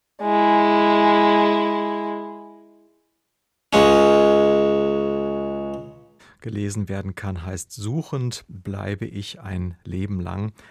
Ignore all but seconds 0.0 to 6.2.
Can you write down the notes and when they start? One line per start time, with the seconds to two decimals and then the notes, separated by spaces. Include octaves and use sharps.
0.23 G#3 E4
3.73 C#2 G#3 C#4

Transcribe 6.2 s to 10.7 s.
gelesen werden kann, heißt Suchend bleibe ich ein Leben lang.